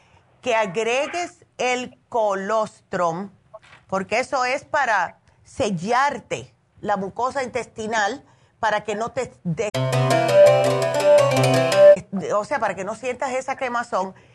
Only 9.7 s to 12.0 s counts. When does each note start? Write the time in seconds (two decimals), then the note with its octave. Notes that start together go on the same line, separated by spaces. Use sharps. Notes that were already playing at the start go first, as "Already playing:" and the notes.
9.75 C3
9.92 C3 B3
10.10 E3 A#3
10.28 G3 B3
10.46 C3 C4
10.64 C3 A#3
10.70 B3
10.82 E3
10.94 D4
11.00 G3
11.18 C3 C#4
11.31 C4
11.37 C3
11.44 B3
11.54 E3 C4
11.72 G3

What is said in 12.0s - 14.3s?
o sea, para que no sientas esa quemazón.